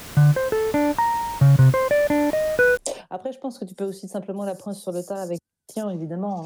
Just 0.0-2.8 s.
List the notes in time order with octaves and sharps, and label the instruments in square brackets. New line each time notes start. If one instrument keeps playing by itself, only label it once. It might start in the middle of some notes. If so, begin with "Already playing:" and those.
[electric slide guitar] D3
C5
A4
D4
A#5
C#3
C3
C5
D5
D4
D#5
B4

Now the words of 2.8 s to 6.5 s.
Après, je pense que tu peux aussi simplement l'apprendre sur le tas avec clients, évidemment.